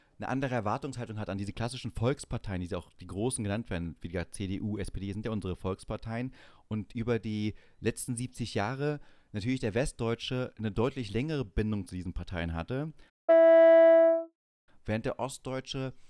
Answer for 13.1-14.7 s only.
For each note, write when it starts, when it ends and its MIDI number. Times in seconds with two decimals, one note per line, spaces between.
13.29 14.20 64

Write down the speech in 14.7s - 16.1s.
während der Ostdeutsche